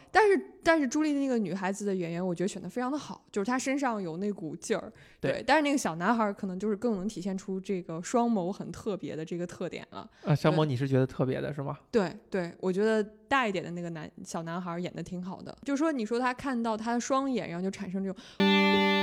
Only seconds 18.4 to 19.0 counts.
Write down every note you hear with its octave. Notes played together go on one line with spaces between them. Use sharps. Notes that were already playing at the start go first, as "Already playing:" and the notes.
Already playing: G3 D4
G4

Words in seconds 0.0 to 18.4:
但是但是朱莉那个女孩子的演员，我觉得选的非常的好，就是她身上有那股劲儿。对，但是那个小男孩可能就是更能体现出这个双眸很特别的这个特点了。啊，双眸你是觉得特别的是吗？对对，我觉得大一点的那个男小男孩演的挺好的，就是说你说他看到他的双眼，然后就产生这种，